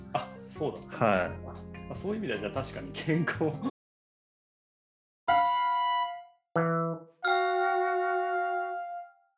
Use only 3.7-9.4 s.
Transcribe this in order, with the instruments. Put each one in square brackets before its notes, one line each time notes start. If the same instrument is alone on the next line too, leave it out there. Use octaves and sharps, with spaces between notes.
[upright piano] F5 F#5 [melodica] B5
[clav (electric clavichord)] E3
[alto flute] F#4 [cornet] F5 [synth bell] G5 F6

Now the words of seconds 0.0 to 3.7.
あそうだ、はい。まあ、そういう意味では、じゃあ確かに健康